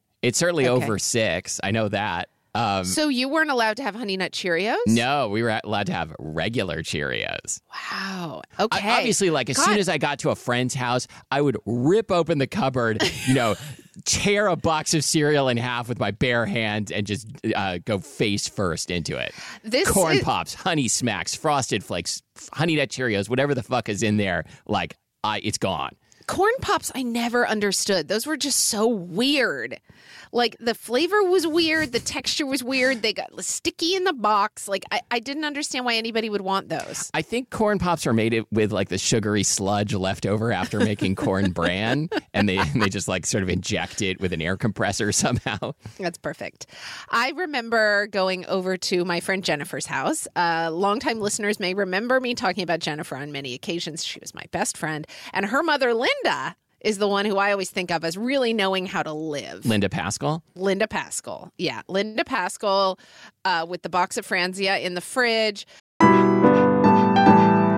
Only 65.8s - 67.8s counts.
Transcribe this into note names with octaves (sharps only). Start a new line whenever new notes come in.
B2 G3 E4 B5
G2 D3 B3 D4
A2 G3 B3 A5
G5
A2 E3 G3 A5